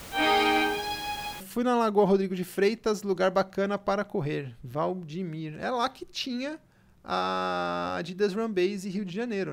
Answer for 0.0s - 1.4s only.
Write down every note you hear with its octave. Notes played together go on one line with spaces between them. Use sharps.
A#3 D#4 G#4 G5
G#5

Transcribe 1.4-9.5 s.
fui na Lagoa Rodrigo de Freitas, lugar bacana para correr. Valdimir. É lá que tinha a Adidas Run Base Rio de Janeiro,